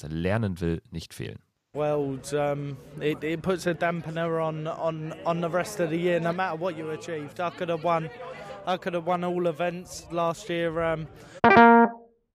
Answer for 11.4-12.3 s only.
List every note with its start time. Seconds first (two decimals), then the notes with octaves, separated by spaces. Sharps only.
11.44 A#3
11.50 G4
11.56 A#3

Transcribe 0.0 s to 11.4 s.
lernen will, nicht fehlen. Well, um, it, it puts a dampener on, on, on the rest of the year, no matter what you achieved. I could have won, I could have won all events last year, um,